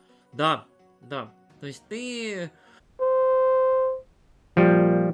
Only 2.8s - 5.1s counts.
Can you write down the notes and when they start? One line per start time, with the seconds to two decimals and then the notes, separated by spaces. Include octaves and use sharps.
3.01 C5
4.57 A#2 F3 G3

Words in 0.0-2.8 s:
Да, да. То есть ты